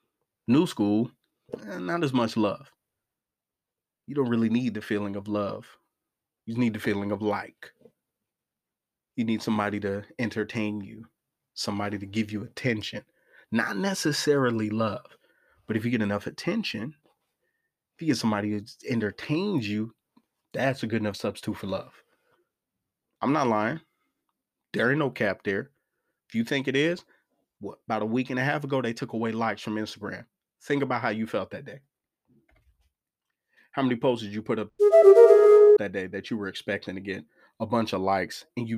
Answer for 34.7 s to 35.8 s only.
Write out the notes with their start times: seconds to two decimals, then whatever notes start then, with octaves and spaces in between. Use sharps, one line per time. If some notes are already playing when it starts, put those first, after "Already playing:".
34.80 G#4
34.92 E5
35.04 G4
35.16 A#4
35.27 G#4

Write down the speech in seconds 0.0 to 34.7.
New school, eh, not as much love. You don't really need the feeling of love. You need the feeling of like. You need somebody to entertain you, somebody to give you attention. Not necessarily love, but if you get enough attention, if you get somebody who entertains you, that's a good enough substitute for love. I'm not lying. There ain't no cap there. If you think it is, what about a week and a half ago they took away likes from Instagram. Think about how you felt that day. How many posts did you put up